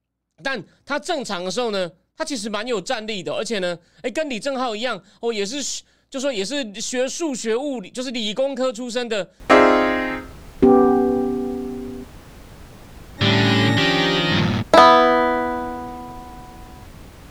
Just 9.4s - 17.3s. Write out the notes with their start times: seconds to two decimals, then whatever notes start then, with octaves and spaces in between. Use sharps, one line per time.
9.50 C4 D#4 F4 G#4 D5 E5
10.63 B3 C#4 G4
13.22 A2 D3 G3 C#4 D4 A#6
13.78 D#3 F3 G4
14.32 G2 A#2
14.74 B3 E4